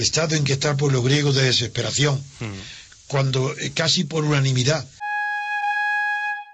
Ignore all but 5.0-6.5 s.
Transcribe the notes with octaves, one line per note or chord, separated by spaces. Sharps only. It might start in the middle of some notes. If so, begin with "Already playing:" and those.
Already playing: G#5
G#5